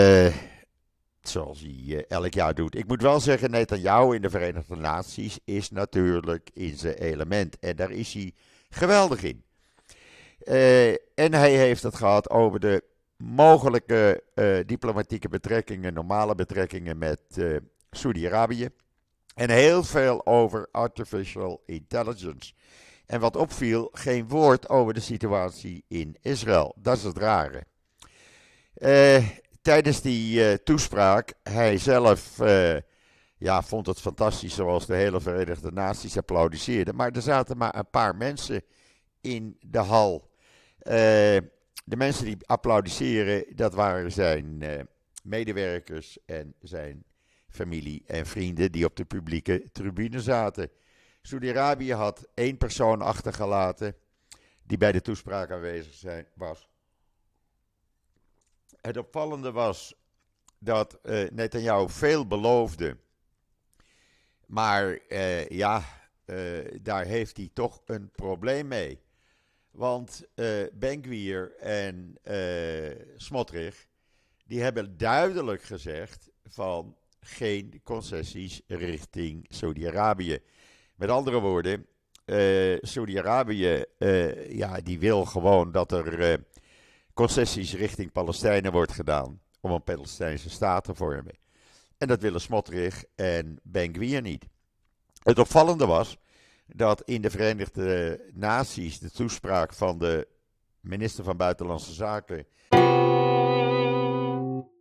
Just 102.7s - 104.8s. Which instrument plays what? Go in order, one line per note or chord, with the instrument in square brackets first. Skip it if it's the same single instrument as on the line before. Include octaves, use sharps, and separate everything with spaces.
[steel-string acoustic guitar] C3 F#4 [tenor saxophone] B3 [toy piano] F4 F#5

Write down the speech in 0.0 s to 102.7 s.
zoals hij elk jaar doet. Ik moet wel zeggen, Netanyahu in de Verenigde Naties is natuurlijk in zijn element. En daar is hij geweldig in. Uh, en hij heeft het gehad over de mogelijke uh, diplomatieke betrekkingen, normale betrekkingen met uh, Saudi-Arabië. En heel veel over artificial intelligence. En wat opviel, geen woord over de situatie in Israël. Dat is het rare. Tijdens die toespraak, hij zelf ja, vond het fantastisch zoals de hele Verenigde Naties applaudisseerden. Maar er zaten maar een paar mensen in de hal. De mensen die applaudisseren, dat waren zijn medewerkers en zijn familie en vrienden die op de publieke tribune zaten. Saudi-Arabië had één persoon achtergelaten die bij de toespraak aanwezig zijn, was. Het opvallende was dat uh, Netanyahu veel beloofde. Maar ja, daar heeft hij toch een probleem mee. Want uh, en Smotrich, die hebben duidelijk gezegd van geen concessies richting Saudi-Arabië. Met andere woorden, uh, Saudi-Arabië uh, ja, die wil gewoon dat er uh, concessies richting Palestijnen wordt gedaan om een Palestijnse staat te vormen. En dat willen Smotrich en Ben niet. Het opvallende was dat in de Verenigde Naties de toespraak van de minister van Buitenlandse Zaken